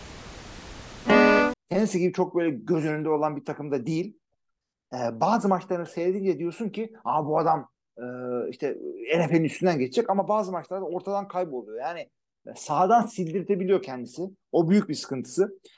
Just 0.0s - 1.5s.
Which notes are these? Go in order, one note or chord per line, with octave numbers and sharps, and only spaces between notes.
G#3 B3 D4